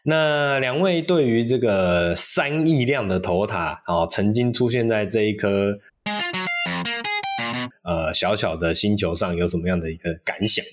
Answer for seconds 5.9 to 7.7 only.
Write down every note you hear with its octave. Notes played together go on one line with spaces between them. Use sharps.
G#3
F4
F#3
F5
F2
A#3
G#4
G5
A#2
B2